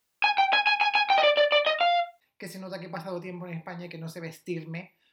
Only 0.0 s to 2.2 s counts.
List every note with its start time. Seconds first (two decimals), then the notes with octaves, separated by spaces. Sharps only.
0.24 G#5
0.38 G5
0.53 G#5
0.67 G#5
0.81 G#5
0.95 G#5
1.10 G5
1.18 D#5
1.23 D5
1.37 D5
1.52 D5
1.66 D#5
1.81 F5